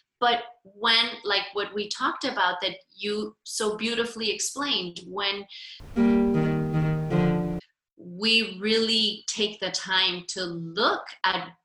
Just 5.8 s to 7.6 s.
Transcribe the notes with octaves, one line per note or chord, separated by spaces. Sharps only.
G3 A#3
D#3
D#3
D3 F3